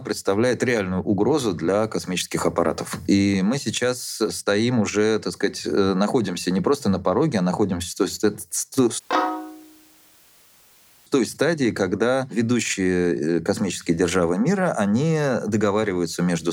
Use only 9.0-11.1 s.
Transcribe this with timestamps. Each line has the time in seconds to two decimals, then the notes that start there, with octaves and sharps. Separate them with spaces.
9.11 D#4 F#4 C5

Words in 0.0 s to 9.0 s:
представляет реальную угрозу для космических аппаратов. И мы сейчас стоим уже, так сказать, э, находимся не просто на пороге, а находимся в